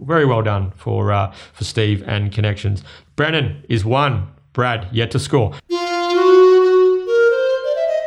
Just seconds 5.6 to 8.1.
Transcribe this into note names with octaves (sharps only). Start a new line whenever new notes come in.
F4
F#4
F#4
A#4
C5
D5
E5
D#5